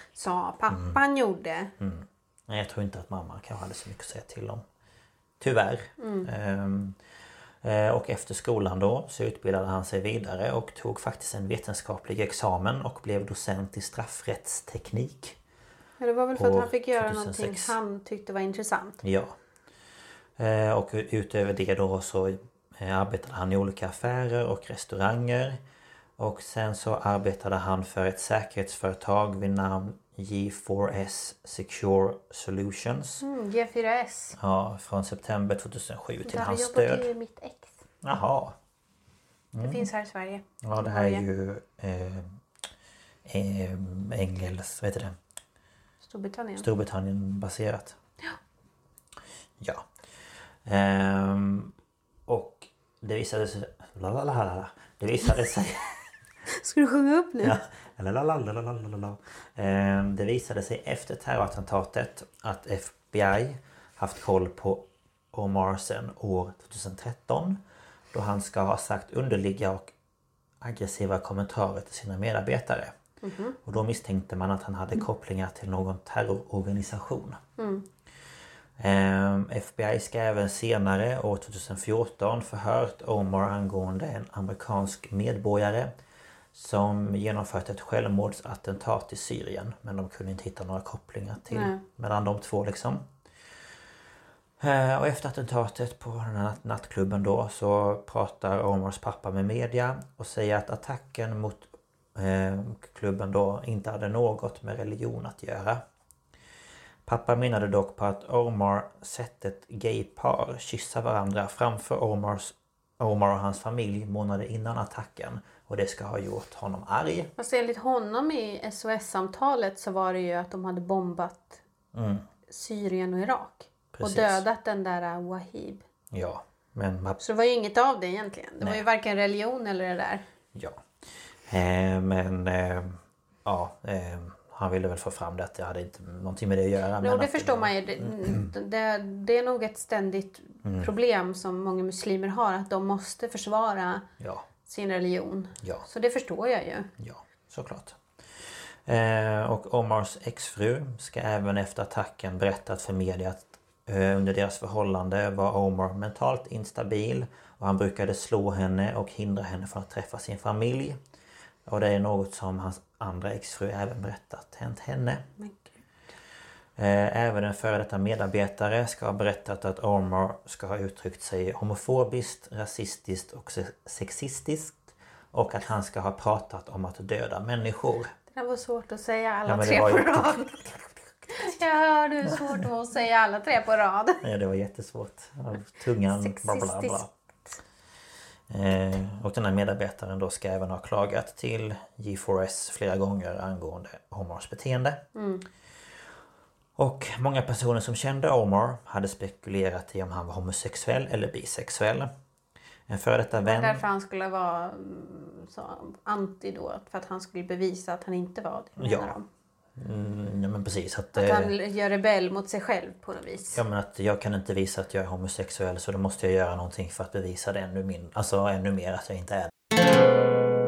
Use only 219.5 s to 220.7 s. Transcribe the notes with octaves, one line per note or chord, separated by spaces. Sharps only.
A3
F3
C#3
G#3
B2